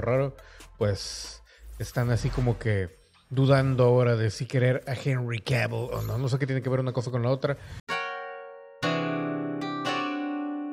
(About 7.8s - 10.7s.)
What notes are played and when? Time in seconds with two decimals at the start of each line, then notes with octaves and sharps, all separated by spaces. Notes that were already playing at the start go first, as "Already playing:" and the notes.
7.89 A#4 C#5 F#5 G5
8.82 C3 E3 D4 F#4 G#4
9.61 G4
9.85 C4 D4 F#4 A4 C#5 D5